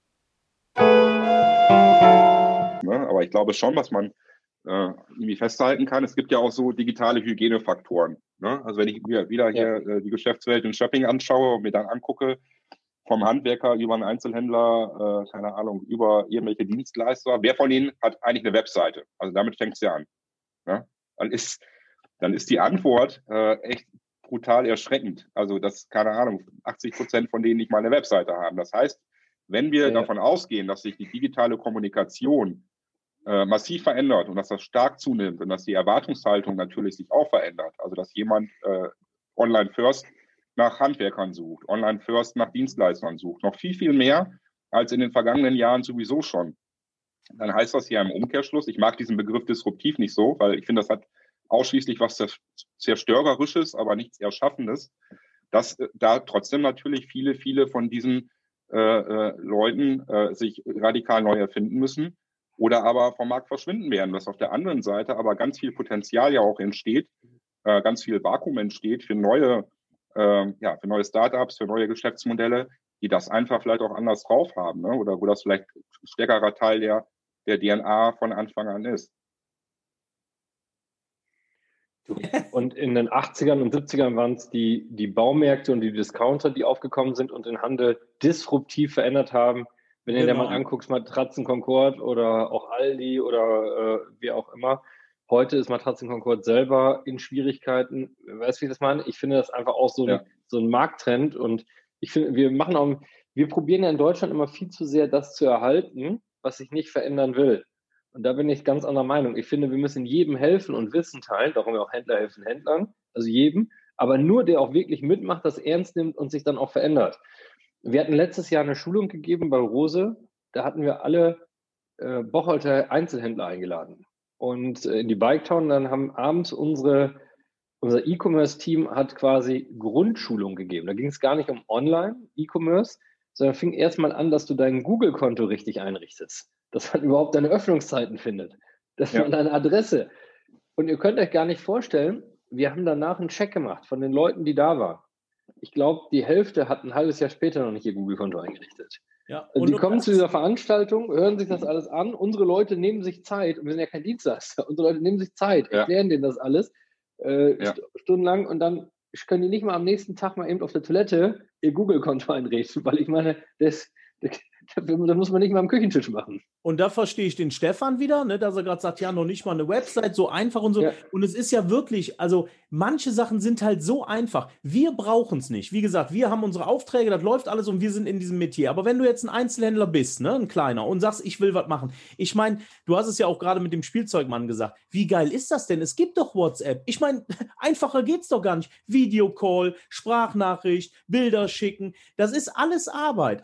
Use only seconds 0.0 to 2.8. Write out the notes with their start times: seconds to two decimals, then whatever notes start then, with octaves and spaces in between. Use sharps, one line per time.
0.78 A3 G#4 B4 F#5
1.24 F5
1.70 G3 F4
2.01 F#3 E4 A4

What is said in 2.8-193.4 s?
Ne? Aber ich glaube schon, was man äh, irgendwie festhalten kann. Es gibt ja auch so digitale Hygienefaktoren. Ne? Also wenn ich wieder, wieder hier äh, die Geschäftswelt in Shopping anschaue und mir dann angucke, vom Handwerker über einen Einzelhändler, äh, keine Ahnung, über irgendwelche Dienstleister, wer von ihnen hat eigentlich eine Webseite? Also damit fängt es ja an. Ne? Dann ist dann ist die Antwort äh, echt brutal erschreckend. Also das, keine Ahnung, 80 Prozent von denen nicht mal eine Webseite haben. Das heißt, wenn wir ja. davon ausgehen, dass sich die digitale Kommunikation äh, massiv verändert und dass das stark zunimmt und dass die Erwartungshaltung natürlich sich auch verändert, also dass jemand äh, online first nach Handwerkern sucht, online first nach Dienstleistern sucht, noch viel, viel mehr als in den vergangenen Jahren sowieso schon. Dann heißt das ja im Umkehrschluss, ich mag diesen Begriff disruptiv nicht so, weil ich finde, das hat ausschließlich was Zerstörerisches, aber nichts Erschaffendes, dass äh, da trotzdem natürlich viele, viele von diesen äh, äh, Leuten äh, sich radikal neu erfinden müssen oder aber vom Markt verschwinden werden, dass auf der anderen Seite aber ganz viel Potenzial ja auch entsteht, äh, ganz viel Vakuum entsteht für neue, äh, ja, für neue Startups, für neue Geschäftsmodelle, die das einfach vielleicht auch anders drauf haben, ne? oder wo das vielleicht stärkerer Teil der, der DNA von Anfang an ist. Und in den 80ern und 70ern waren es die, die Baumärkte und die Discounter, die aufgekommen sind und den Handel disruptiv verändert haben. Wenn genau. du dir genau. mal anguckst, Matratzen Concord oder auch Aldi oder äh, wie auch immer. Heute ist Matratzen Concord selber in Schwierigkeiten. Weißt du, wie ich das meine? Ich finde das einfach auch so, ein, ja. so ein Markttrend und ich finde, wir machen auch, wir probieren ja in Deutschland immer viel zu sehr, das zu erhalten, was sich nicht verändern will. Und da bin ich ganz anderer Meinung. Ich finde, wir müssen jedem helfen und Wissen teilen. Darum wir auch Händler helfen Händlern, also jedem. Aber nur der auch wirklich mitmacht, das ernst nimmt und sich dann auch verändert. Wir hatten letztes Jahr eine Schulung gegeben bei Rose. Da hatten wir alle äh, Bocholter Einzelhändler eingeladen. Und äh, in die Biketown, dann haben abends unsere, unser E-Commerce-Team hat quasi Grundschulung gegeben. Da ging es gar nicht um Online-E-Commerce, sondern fing erstmal an, dass du dein Google-Konto richtig einrichtest dass man überhaupt deine Öffnungszeiten findet, dass ja. man deine Adresse. Und ihr könnt euch gar nicht vorstellen, wir haben danach einen Check gemacht von den Leuten, die da waren. Ich glaube, die Hälfte hat ein halbes Jahr später noch nicht ihr Google-Konto eingerichtet. Ja, und, und die kommen zu dieser Veranstaltung, hören sich das alles an. Unsere Leute nehmen sich Zeit, und wir sind ja kein Dienstleister, unsere Leute nehmen sich Zeit, ja. erklären denen das alles äh, ja. stundenlang und dann können die nicht mal am nächsten Tag mal eben auf der Toilette ihr Google-Konto einrichten, weil ich meine, das, da muss man nicht mal am Küchentisch machen. Und da verstehe ich den Stefan wieder, ne, dass er gerade sagt, ja, noch nicht mal eine Website, so einfach und so. Ja. Und es ist ja wirklich, also manche Sachen sind halt so einfach. Wir brauchen es nicht. Wie gesagt, wir haben unsere Aufträge, das läuft alles und wir sind in diesem Metier. Aber wenn du jetzt ein Einzelhändler bist, ne, ein kleiner, und sagst, ich will was machen. Ich meine, du hast es ja auch gerade mit dem Spielzeugmann gesagt. Wie geil ist das denn? Es gibt doch WhatsApp. Ich meine, einfacher geht's doch gar nicht. Videocall, Sprachnachricht, Bilder schicken. Das ist alles Arbeit.